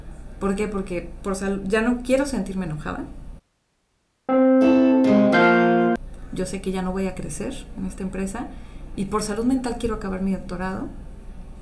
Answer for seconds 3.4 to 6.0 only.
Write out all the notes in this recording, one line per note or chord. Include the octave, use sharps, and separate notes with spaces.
C4
E4 A4
C3 G#3
F3 A#3 F4 F5 G6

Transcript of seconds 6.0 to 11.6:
yo sé que ya no voy a crecer en esta empresa y por salud mental quiero acabar mi doctorado